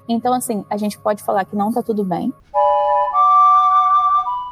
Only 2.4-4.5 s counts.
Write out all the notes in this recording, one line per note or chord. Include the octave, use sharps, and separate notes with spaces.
D5 G#5 B5
F#5 D6
B5